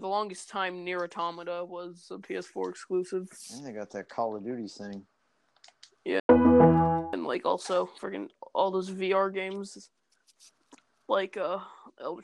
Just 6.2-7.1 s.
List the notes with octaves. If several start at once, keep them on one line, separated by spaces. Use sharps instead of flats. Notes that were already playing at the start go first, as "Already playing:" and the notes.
E2 B4
E2
E3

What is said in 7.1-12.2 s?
and like also freaking all those VR games, like uh, Elder